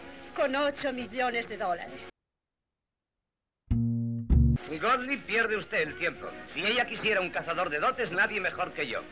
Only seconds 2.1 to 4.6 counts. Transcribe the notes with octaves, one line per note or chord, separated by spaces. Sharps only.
A#2
C#2 A#2